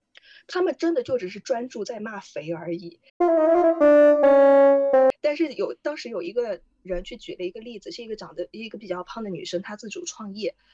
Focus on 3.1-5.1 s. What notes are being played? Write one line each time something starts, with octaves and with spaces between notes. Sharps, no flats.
F4
E4
D#4
E4
F4
E4
D4
C#4
C4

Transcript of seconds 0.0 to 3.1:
他们真的就只是专注在骂肥而已。